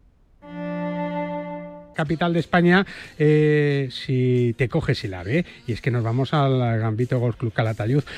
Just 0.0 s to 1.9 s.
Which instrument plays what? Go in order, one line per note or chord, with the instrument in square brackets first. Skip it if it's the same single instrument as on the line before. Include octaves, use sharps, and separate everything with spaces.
[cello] F3 D4